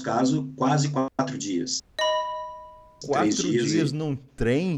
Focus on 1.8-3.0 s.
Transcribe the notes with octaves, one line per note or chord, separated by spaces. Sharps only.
D#5 B5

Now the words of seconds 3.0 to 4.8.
Quatro três dias, dias e num trem?